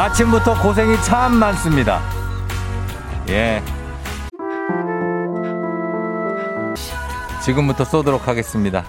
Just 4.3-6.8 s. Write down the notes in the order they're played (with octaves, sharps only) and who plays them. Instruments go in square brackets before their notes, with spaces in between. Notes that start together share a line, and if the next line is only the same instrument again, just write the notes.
[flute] F4
[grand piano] E4 [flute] G4
[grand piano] F3
[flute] A4
[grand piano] F3
[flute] D5
[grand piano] A3 [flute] E5
[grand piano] E4
A3
G3
A2